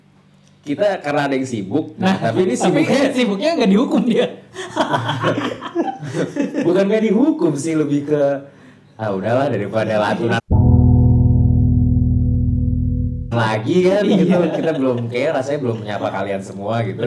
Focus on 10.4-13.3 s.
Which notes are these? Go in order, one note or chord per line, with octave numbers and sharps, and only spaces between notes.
G1 E2 G#2 B2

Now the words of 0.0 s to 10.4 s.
kita karena ada yang sibuk, nah, tapi ini Tapi sibuknya sibuknya nggak dihukum dia. bukan gak dihukum sih lebih ke ah udahlah daripada latunan